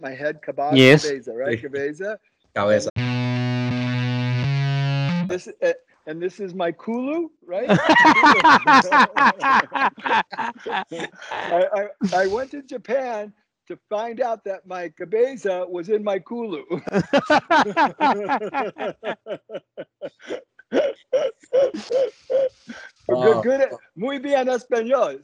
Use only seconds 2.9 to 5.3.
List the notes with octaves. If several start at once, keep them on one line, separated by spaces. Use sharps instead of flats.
B2
B2
C#3
F3